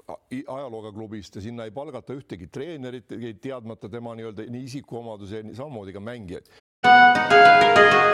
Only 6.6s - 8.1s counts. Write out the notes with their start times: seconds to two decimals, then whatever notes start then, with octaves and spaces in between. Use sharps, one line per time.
6.84 B3 F#5
7.15 D#4
7.30 G#4 F5
7.45 B4
7.61 A#4
7.76 G#4 D#5
7.91 F#4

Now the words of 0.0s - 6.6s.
ajalooga klubist ja sinna ei palgata ühtegi treenerit, teadmata tema nii-öelda nii isikuomadusi, samamoodi ka mängijaid.